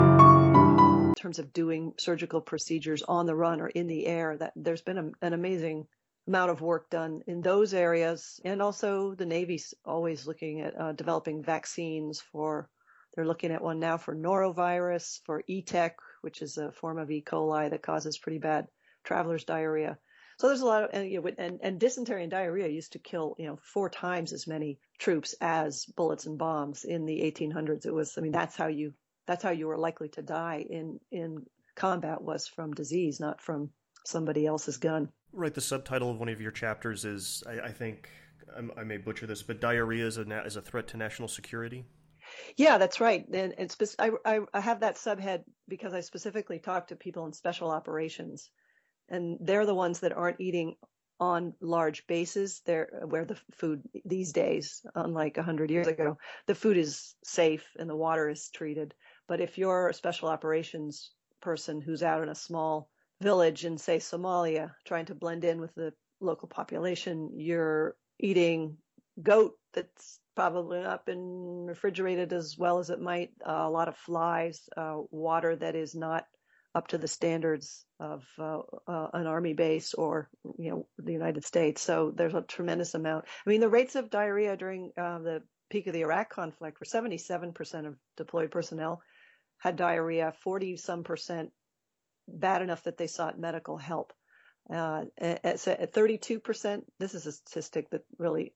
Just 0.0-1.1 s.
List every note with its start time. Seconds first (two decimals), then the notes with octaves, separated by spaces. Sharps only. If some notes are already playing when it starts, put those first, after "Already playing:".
Already playing: F#2 C#3 E3 D6
0.19 C#6
0.54 G2 E3 B5
0.78 B5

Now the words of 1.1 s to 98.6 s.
terms of doing surgical procedures on the run or in the air, that there's been a, an amazing amount of work done in those areas. And also the Navy's always looking at uh, developing vaccines for, they're looking at one now for norovirus, for ETEC, which is a form of E. coli that causes pretty bad traveler's diarrhea. So there's a lot of, and, you know, and, and dysentery and diarrhea used to kill, you know, four times as many troops as bullets and bombs in the 1800s. It was, I mean, that's how you, that's how you were likely to die in, in combat was from disease, not from somebody else's gun. Right. The subtitle of one of your chapters is, I, I think, um, I, may butcher this, but diarrhea is a, is a threat to national security. Yeah, that's right. And it's I, I have that subhead because I specifically talk to people in special operations and they're the ones that aren't eating on large bases. They're where the food these days unlike 100 years ago the food is safe and the water is treated. But if you're a special operations person who's out in a small village in say Somalia trying to blend in with the local population you're eating goat that's probably not been refrigerated as well as it might uh, a lot of flies uh, water that is not up to the standards of uh, uh, an army base or you know the United States. So there's a tremendous amount. I mean, the rates of diarrhea during uh, the peak of the Iraq conflict were 77% of deployed personnel had diarrhea, 40 some percent bad enough that they sought medical help. Uh, at, at 32%, this is a statistic that really